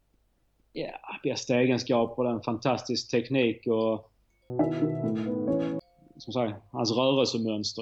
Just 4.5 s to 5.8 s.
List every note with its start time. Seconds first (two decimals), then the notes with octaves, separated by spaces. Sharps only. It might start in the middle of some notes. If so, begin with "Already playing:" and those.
Already playing: B2
4.59 D#3 E4 E5
4.82 D#3
5.04 A2
5.26 B3
5.47 E3 C#4 C#5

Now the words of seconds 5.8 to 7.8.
som sagt, hans rörelsemönster.